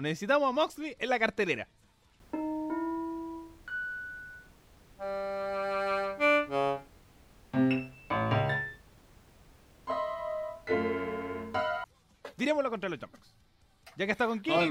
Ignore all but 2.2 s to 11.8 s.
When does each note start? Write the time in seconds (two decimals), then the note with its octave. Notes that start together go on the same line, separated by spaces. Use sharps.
2.33 D#4
2.70 E4
3.68 F#6
4.98 G3
6.20 D4
6.49 C#3
7.53 C3
7.71 E7
8.10 A1
8.31 C#2
8.49 A6
9.87 D#5 E5 B5 C6
10.67 F#2 A3 F4 A4 B6
11.54 D#5 F5 F#5 B5 E6 F6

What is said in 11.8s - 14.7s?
Dirémoslo contra los Champions. Ya que está con King.